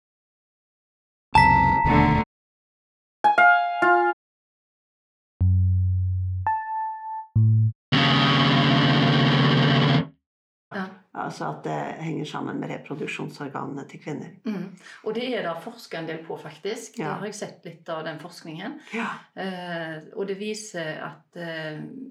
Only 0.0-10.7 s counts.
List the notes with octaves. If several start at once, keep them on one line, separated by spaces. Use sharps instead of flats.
C#2 F#2 C3 A5 A#5 B6
E1 D#2 B2 D3 A3
G#5
F5
F4
F#2
A5
A2
D#2 C#3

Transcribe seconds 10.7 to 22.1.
Ja. Altså at det henger sammen med reproduksjonsorganene til kvinner. Mm. Og det er det forska en del på, faktisk. Det har jeg sett litt av den forskningen. Ja. Eh, og det viser at eh,